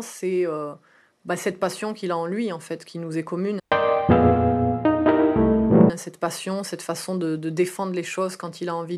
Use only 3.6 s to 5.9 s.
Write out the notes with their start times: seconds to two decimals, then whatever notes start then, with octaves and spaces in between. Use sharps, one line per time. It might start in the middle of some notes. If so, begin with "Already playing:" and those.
3.72 A#4 D5 D#5 G5 C6 D6
4.09 F2 A#2 B3 G#4 F5 E6
4.85 D#4
5.06 D#4 E4 G4 A#4 D#5
5.36 C2 A3 E4
5.70 A#2 E3 F#3 G3 A3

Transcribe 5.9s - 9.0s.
hein, cette passion, cette façon de, de, défendre les choses quand il a envie